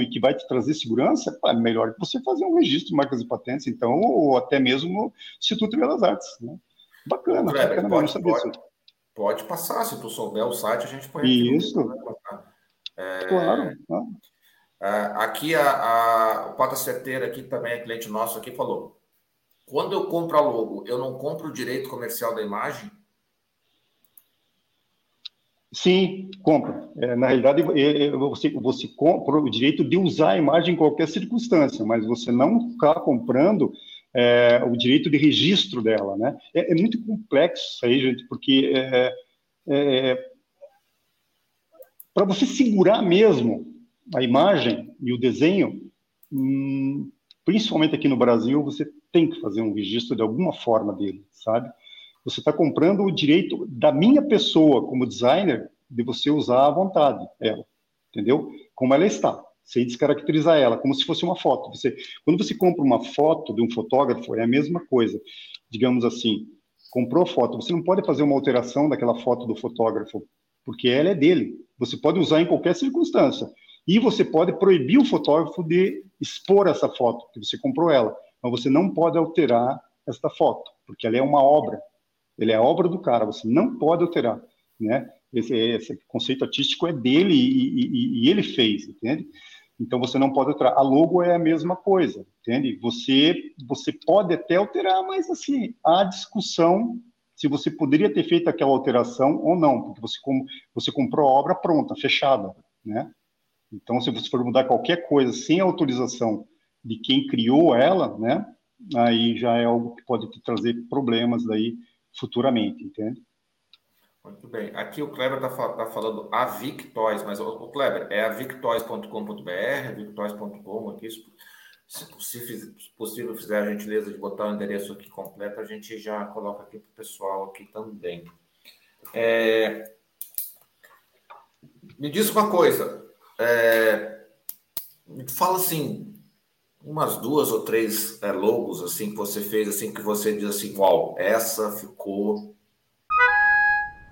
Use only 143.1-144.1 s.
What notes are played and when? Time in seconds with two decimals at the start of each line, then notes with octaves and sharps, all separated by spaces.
143.11 D#6
143.19 B4
143.28 G#5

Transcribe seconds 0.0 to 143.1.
e que vai te trazer segurança, é melhor que você fazer um registro de marcas e patentes, então, ou até mesmo no Instituto de Belas Artes. Né? Bacana, Kleber, bacana pode, pode. Pode passar, se tu souber o site, a gente põe Isso. É, claro. É, aqui a, a, o Pata Certeira, aqui também é cliente nosso, aqui falou: quando eu compro a logo, eu não compro o direito comercial da imagem? Sim, compra. É, na realidade, é, é, você, você compra o direito de usar a imagem em qualquer circunstância, mas você não está comprando é, o direito de registro dela, né? É, é, muito complexo isso aí, gente, porque é, para você segurar mesmo a imagem e o desenho, hum, principalmente aqui no Brasil, você tem que fazer um registro de alguma forma dele, sabe? Você está comprando o direito da minha pessoa como designer de você usar à vontade ela, entendeu? Como ela está, sem descaracterizar ela, como se fosse uma foto. Você, quando você compra uma foto de um fotógrafo, é a mesma coisa. Digamos assim, comprou a foto, você não pode fazer uma alteração daquela foto do fotógrafo, porque ela é dele. Você pode usar em qualquer circunstância. E você pode proibir o fotógrafo de expor essa foto, que você comprou ela. Mas você não pode alterar esta foto, porque ela é uma obra. Ele é a obra do cara, você não pode alterar, né? Esse, esse conceito artístico é dele e, e, e, ele fez, entende? Então você não pode alterar. A logo é a mesma coisa, entende? Você você pode até alterar, mas assim há discussão se você poderia ter feito aquela alteração ou não, porque você você comprou a obra pronta, fechada, né? Então se você for mudar qualquer coisa sem autorização de quem criou ela, né? Aí já é algo que pode te trazer problemas daí futuramente, entende? Muito bem. Aqui o Kleber está tá falando a Victoys, mas o, Kleber, é a victoys.com.br, victoys.com aqui. Se possível, se possível, fizer a gentileza de botar o endereço aqui completo, a gente já coloca aqui para o pessoal aqui também. É... Me diz uma coisa. É... Me fala assim, umas duas ou três é, logos assim que você fez assim que você diz assim, uau, essa ficou